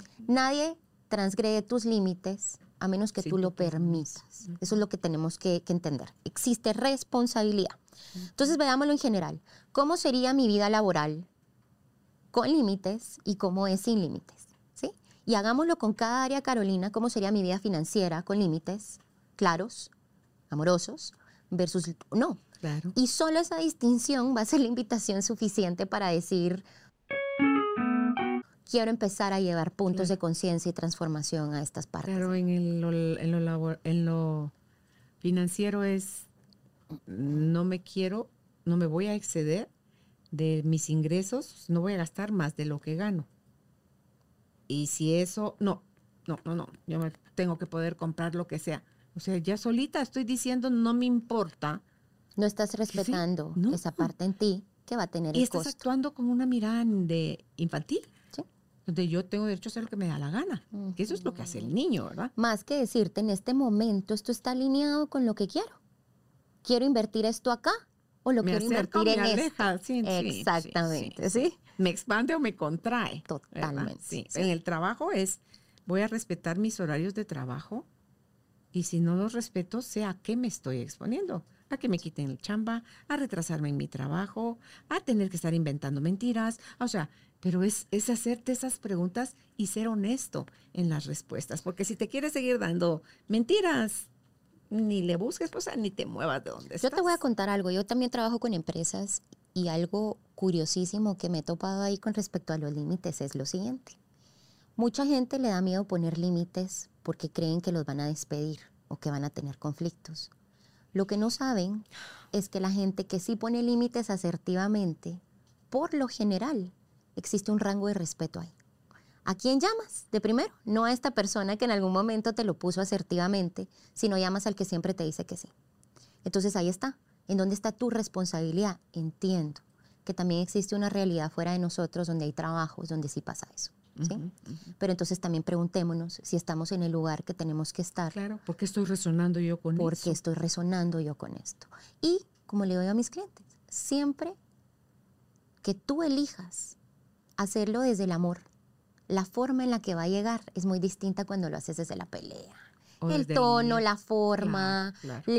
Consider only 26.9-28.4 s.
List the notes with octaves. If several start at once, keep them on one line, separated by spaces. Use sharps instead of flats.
C#5
C#4 A4
G#4
A3 B3
B3 F#4 G5